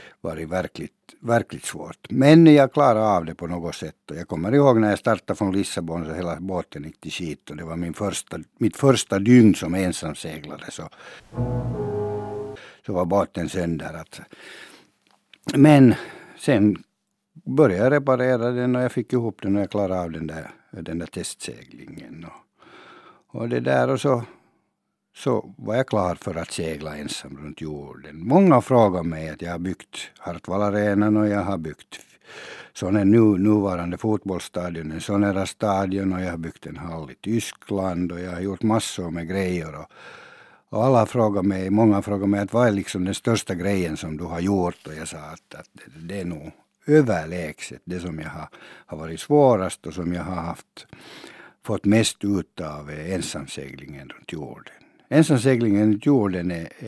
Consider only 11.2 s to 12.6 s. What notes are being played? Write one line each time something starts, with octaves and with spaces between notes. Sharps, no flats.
A#1 B2 E3
G#2 C3 G#4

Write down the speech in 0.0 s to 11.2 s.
varit verkligt, verkligt svårt. Men jag klarade av det på något sätt och jag kommer ihåg när jag startade från Lissabon så hela båten gick till skit och det var min första, mitt första dygn som ensamseglare så,